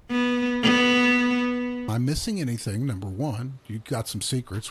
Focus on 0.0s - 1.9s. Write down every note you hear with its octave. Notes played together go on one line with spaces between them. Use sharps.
B3
B3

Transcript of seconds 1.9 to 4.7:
I missing anything? Number one, you got some secrets